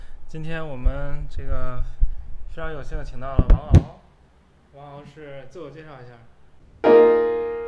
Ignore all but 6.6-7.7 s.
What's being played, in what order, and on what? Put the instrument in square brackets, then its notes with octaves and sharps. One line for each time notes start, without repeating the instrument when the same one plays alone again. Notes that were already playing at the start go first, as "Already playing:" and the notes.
[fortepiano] A#3 D#4 F4 G#4 A#4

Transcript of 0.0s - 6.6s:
今天我们这个非常有幸的请到了王敖，王敖是自我介绍一下。